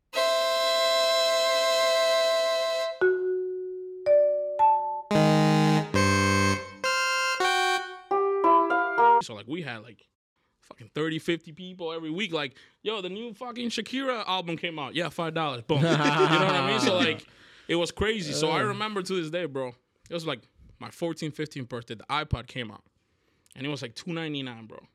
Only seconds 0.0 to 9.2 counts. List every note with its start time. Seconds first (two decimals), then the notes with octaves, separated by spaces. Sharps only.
0.14 C5 E5
3.01 F#4
4.06 D5
4.59 A5
5.11 D#3 G#3
5.94 G2 C5 C#7
6.84 C5 F6
7.40 F#4 G5
8.11 G4
8.44 E4
8.70 F5
8.98 A#3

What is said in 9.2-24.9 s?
So like we had like fucking 30, 50 people every week. Like, yo, the new fucking Shakira album came out. Yeah, five dollars. Boom. you know what I mean? So like it was crazy. So I remember to this day, bro. It was like my 14th, 15th birthday. The iPod came out. And it was like two ninety nine, bro.